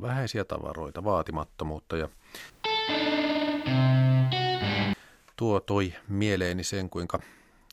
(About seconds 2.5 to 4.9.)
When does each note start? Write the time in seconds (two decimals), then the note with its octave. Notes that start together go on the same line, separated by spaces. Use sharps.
2.65 A4
2.89 D4 D#4
3.67 C3
4.33 F#4
4.62 G#2 G3